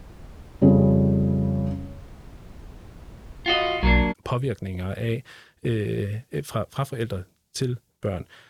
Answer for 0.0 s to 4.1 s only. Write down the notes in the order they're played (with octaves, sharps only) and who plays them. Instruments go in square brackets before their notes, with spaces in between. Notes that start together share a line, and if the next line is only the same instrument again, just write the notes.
[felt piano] F2 C#3 G3
[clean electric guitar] F4 F#4 D#5
[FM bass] B1 [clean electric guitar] F#3 A#3 D4